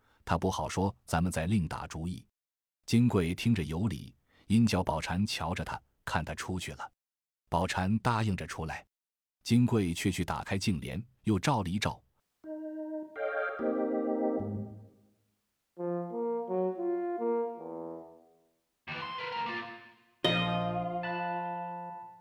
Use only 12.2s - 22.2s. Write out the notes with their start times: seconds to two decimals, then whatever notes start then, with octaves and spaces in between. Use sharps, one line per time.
12.44 D#4
13.16 A4 C#5 D#5 F5 G5
13.59 A#3 C4 D#4 G4
14.39 G#2
15.79 F3
16.12 A#3
16.49 F#3
16.78 F4
17.19 A#3
17.58 E2
18.88 D#2 E3
19.02 C6
19.18 A#4 B4
19.32 A2 A#4
19.46 A#3 F4
20.24 A#1 F3 F4 D#5
21.03 A5 B5 F#6